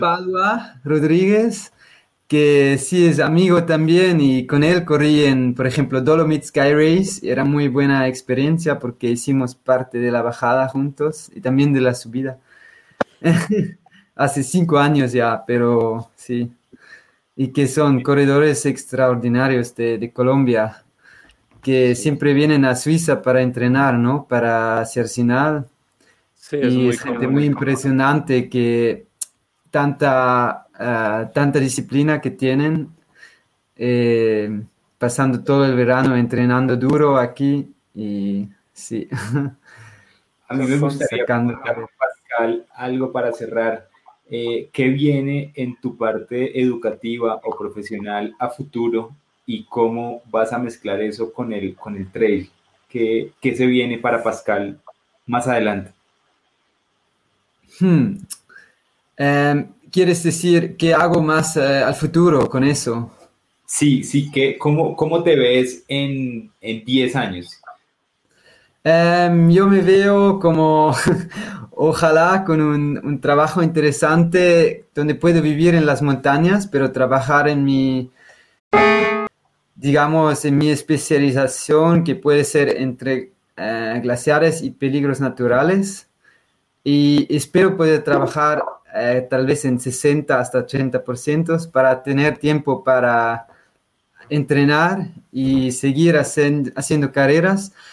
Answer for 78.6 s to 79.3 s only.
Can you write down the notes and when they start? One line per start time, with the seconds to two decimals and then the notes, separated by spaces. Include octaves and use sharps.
78.73 A3 G#4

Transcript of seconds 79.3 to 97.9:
digamos, en mi especialización, que puede ser entre eh, glaciares y peligros naturales. Y espero poder trabajar eh, tal vez en 60 hasta 80% para tener tiempo para entrenar y seguir haciendo carreras.